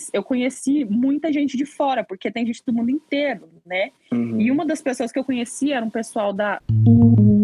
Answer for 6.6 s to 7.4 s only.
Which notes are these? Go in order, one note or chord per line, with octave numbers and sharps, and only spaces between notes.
A2
A#3
A2
G#3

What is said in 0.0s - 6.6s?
eu conheci muita gente de fora, porque tem gente do mundo inteiro, né? Uhum. E uma das pessoas que eu conheci era um pessoal da.